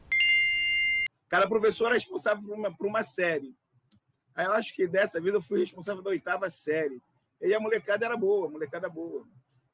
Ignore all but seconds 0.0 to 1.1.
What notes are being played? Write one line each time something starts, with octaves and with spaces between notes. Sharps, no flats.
C7
F7
C7